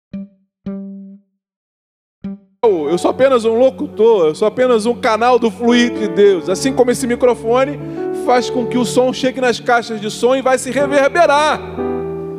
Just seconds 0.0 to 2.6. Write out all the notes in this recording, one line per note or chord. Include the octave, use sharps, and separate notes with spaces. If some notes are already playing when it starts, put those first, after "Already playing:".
G3
G3
G3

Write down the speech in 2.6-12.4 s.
o, eu sou apenas um locutor, eu sou apenas um canal do fluir de Deus. Assim como esse microfone faz com que o som chegue nas caixas de som e vai se reverberar.